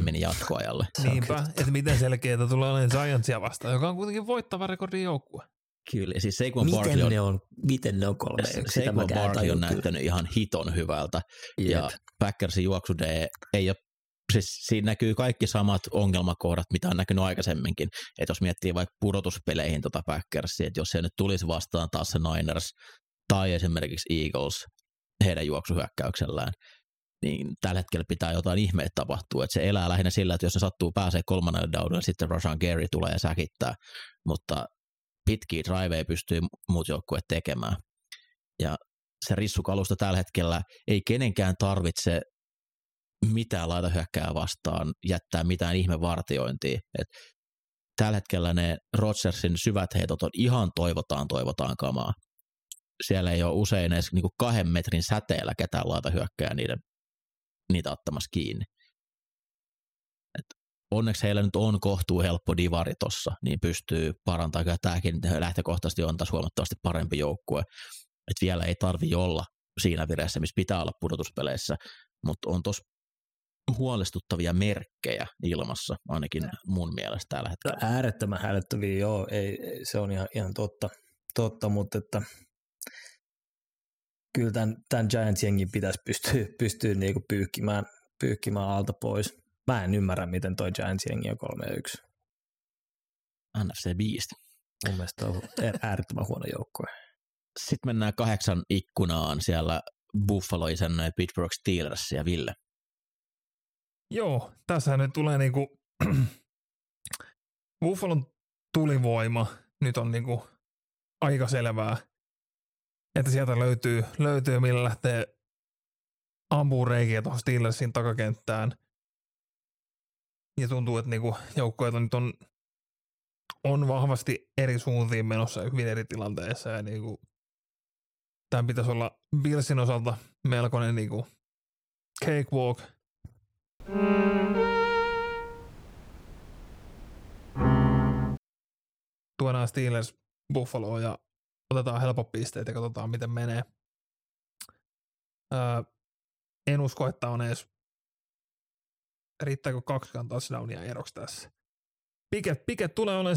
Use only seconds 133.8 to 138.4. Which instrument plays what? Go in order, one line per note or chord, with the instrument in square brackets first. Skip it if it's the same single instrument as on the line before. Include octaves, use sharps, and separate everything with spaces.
[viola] G3 G#3
A#4
[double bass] C#2 C3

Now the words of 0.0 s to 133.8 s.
meni jatkoajalle. Niinpä, että miten selkeää tulee olemaan Giantsia vastaan, joka on kuitenkin voittava rekordin joukkue. Kyllä, siis Saquon miten Barkley on, ne on, miten ne on kolme Saquon Barkley on näyttänyt ihan hiton hyvältä Jep. ja Packersin juoksu D ei ole siis siinä näkyy kaikki samat ongelmakohdat, mitä on näkynyt aikaisemminkin. Että jos miettii vaikka pudotuspeleihin tota Packersia, että jos se nyt tulisi vastaan taas se Niners tai esimerkiksi Eagles heidän juoksuhyökkäyksellään, niin tällä hetkellä pitää jotain ihmeitä tapahtua. Että se elää lähinnä sillä, että jos se sattuu pääsee kolmannelle downille, sitten Roshan Gary tulee ja säkittää. Mutta pitkiä driveja pystyy muut joukkueet tekemään. Ja se rissukalusta tällä hetkellä ei kenenkään tarvitse mitään laita hyökkää vastaan, jättää mitään ihmevartiointia. Et tällä hetkellä ne Rodgersin syvät heitot on ihan toivotaan, toivotaan kamaa. siellä ei ole usein edes niin kuin kahden metrin säteellä ketään laitahyökkää niiden, niitä ottamassa kiinni. Onneksi heillä nyt on kohtuu helppo divari tossa, niin pystyy parantamaan. Kyllä tämäkin lähtökohtaisesti on taas huomattavasti parempi joukkue. Et vielä ei tarvi olla siinä vireessä, missä pitää olla pudotuspeleissä, mutta on tuossa huolestuttavia merkkejä ilmassa, ainakin mun mielestä tällä hetkellä. Äärettömän hälyttäviä, joo, ei, ei, se on ihan, ihan totta, totta, mutta että kyllä tämän, tämän Giants-jengin pitäisi pystyä, pystyä niinku pyyhkimään, pyyhkimään alta pois. Mä en ymmärrä, miten toi Giants-jengi on 3-1. NFC Beast. Mun mielestä on äärettömän huono joukkue. Sitten mennään kahdeksan ikkunaan siellä Buffalo isännöi Pittsburgh Steelers ja Ville. Joo, tässä nyt tulee niinku Buffalon tulivoima nyt on niinku aika selvää, että sieltä löytyy, löytyy millä lähtee ampuu reikiä tuohon Steelersin takakenttään. Ja tuntuu, että niinku joukkueet nyt on, on vahvasti eri suuntiin menossa hyvin eri tilanteissa. Ja niinku, tämän pitäisi olla Billsin osalta melkoinen niinku cakewalk.